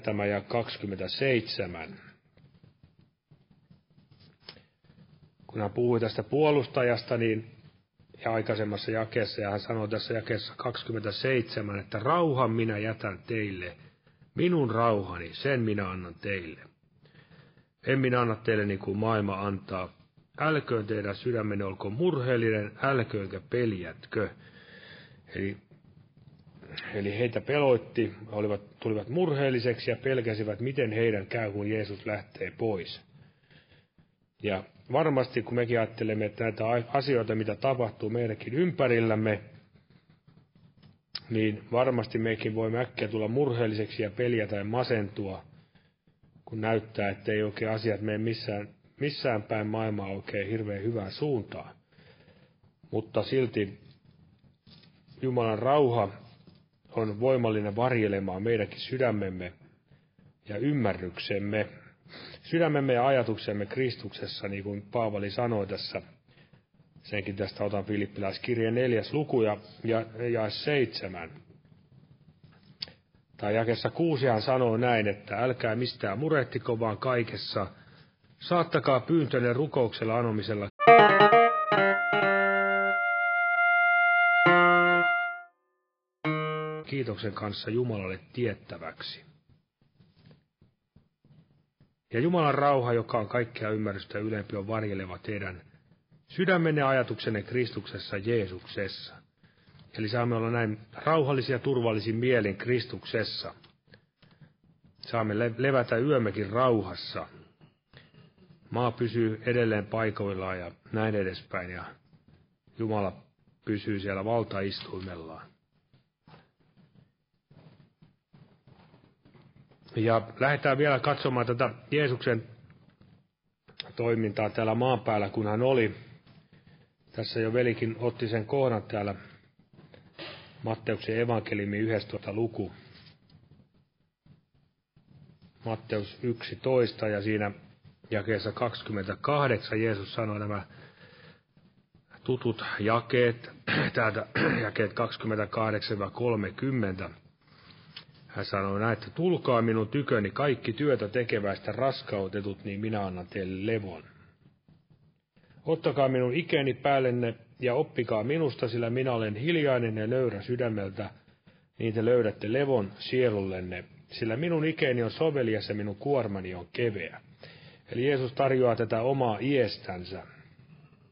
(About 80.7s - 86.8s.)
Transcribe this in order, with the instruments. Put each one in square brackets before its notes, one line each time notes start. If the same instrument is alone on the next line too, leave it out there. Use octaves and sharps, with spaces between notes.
[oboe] D5
[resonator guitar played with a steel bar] A#3 [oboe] D#5
[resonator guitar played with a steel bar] G#3
G3
G#3
A#3
[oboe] D#5
[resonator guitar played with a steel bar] G#3
[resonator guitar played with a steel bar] G3 [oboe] F5
[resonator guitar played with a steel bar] G#3
G3
[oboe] F5
[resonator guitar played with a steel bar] F3
D#3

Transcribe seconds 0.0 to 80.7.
tämä ja 27. Kun hän puhui tästä puolustajasta, niin ja aikaisemmassa jakeessa, ja hän sanoi tässä jakeessa 27, että rauhan minä jätän teille, minun rauhani, sen minä annan teille. En minä anna teille niin kuin maailma antaa. Älköön teidän sydämenne olko murheellinen, älköönkä peljätkö. Eli, eli heitä peloitti, olivat, tulivat murheelliseksi ja pelkäsivät, miten heidän käy, kun Jeesus lähtee pois. Ja varmasti kun mekin ajattelemme, että näitä asioita, mitä tapahtuu meidänkin ympärillämme, niin varmasti mekin voimme äkkiä tulla murheelliseksi ja peljätä ja masentua, kun näyttää, että ei oikein asiat mene missään, missään päin maailmaa oikein hirveän hyvään suuntaan. Mutta silti Jumalan rauha on voimallinen varjelemaan meidänkin sydämemme ja ymmärryksemme sydämemme ja ajatuksemme Kristuksessa, niin kuin Paavali sanoi tässä. Senkin tästä otan Filippiläiskirjeen neljäs luku ja, ja, ja seitsemän. Tai jakessa kuusi hän sanoo näin, että älkää mistään murehtiko, vaan kaikessa saattakaa pyyntönne rukouksella anomisella